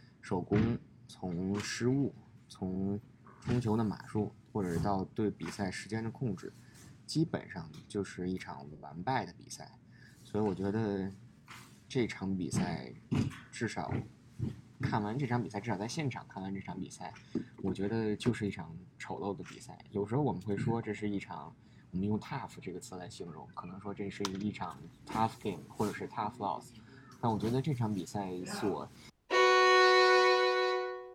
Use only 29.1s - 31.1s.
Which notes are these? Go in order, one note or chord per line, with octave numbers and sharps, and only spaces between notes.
F#4 B4